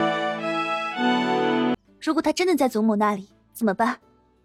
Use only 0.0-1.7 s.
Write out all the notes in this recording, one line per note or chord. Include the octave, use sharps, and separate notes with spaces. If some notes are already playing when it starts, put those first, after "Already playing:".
Already playing: E3 A3 E4 D5 F#5
E5 G#5
D3 F#3 B3 E4 F#5 A5